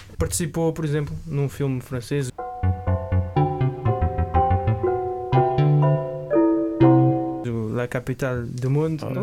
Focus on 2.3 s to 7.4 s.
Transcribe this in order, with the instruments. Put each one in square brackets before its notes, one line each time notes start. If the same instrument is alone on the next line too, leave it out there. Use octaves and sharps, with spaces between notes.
[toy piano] B4 F#5 C6
[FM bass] F#2
[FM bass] F#2 [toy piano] C5 E5 A5 C6
[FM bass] F#2
[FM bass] D3 [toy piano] D4 F#4 C5 G5 B5
[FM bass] C3
[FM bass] A2 [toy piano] G4 C5 F#5 C6
[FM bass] E2
E2
[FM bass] E2 [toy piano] G4 C5 G5 C6
[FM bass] F#2
A2
[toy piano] F#4 B4 F#5
[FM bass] C3 [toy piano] F#4 B4 E5 G5 B5
[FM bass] D3
[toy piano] C5 E5 B5
E4 A4 D5
[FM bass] C3 [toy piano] E4 G4 C5 F#5 C6